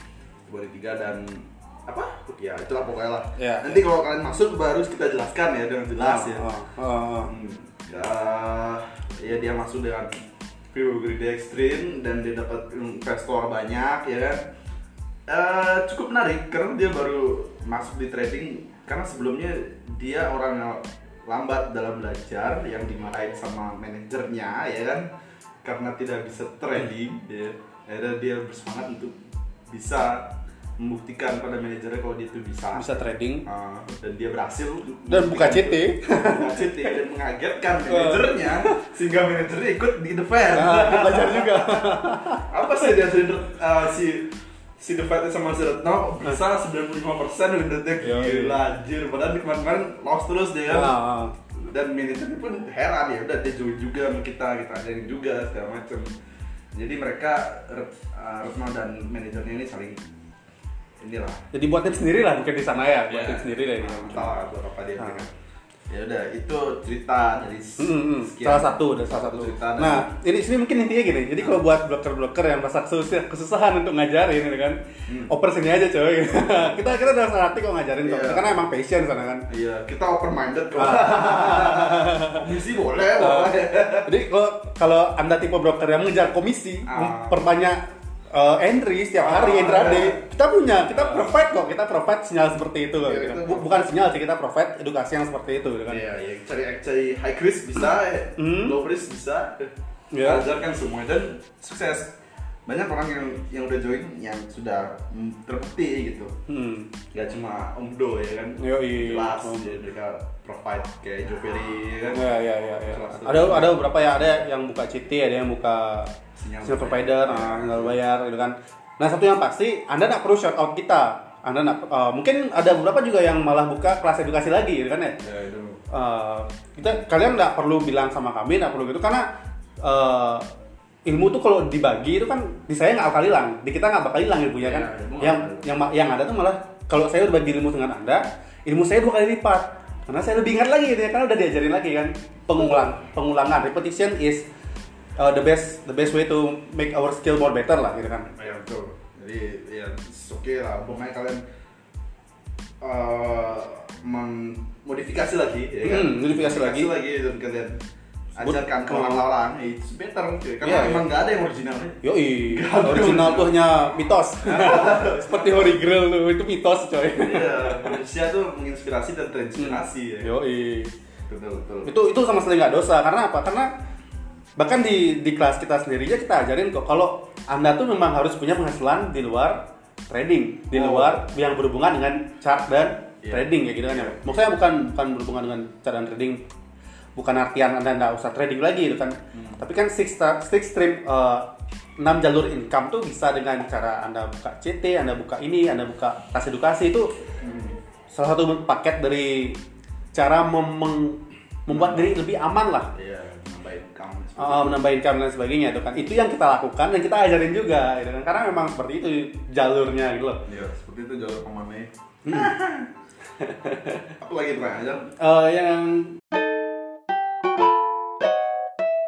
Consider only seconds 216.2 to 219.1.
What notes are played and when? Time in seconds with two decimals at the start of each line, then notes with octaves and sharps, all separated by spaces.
216.32 D#4 A4 D#5
217.09 G4
217.44 F#4 G5
217.57 F4 A4 A5 B5
218.21 C5 C#5 D#5 F#5
218.79 E5